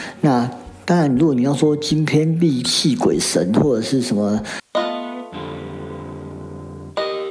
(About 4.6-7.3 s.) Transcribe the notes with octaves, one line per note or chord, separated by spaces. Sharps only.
A3 B3 F4 D#5
F2 D3 G3
G4 A#4 D#5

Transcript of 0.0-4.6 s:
那当然，如果你要说惊天地泣鬼神，或者是什么